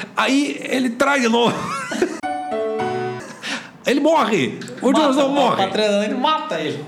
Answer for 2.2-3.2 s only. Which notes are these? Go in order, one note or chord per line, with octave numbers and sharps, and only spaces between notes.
D4 F#5
A3 E5
B2 F#5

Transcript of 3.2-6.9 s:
Ele morre! O Jon Snow morre! Ele mata ele.